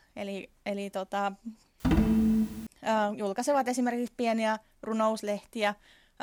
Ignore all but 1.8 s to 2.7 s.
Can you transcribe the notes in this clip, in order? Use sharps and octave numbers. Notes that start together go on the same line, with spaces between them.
C4
E4
A3